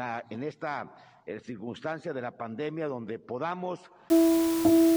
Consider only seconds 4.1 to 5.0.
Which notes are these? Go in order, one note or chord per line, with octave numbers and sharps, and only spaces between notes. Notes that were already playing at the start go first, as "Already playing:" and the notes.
Already playing: E4
E4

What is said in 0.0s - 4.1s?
la, en esta eh, circunstancia de la pandemia, donde podamos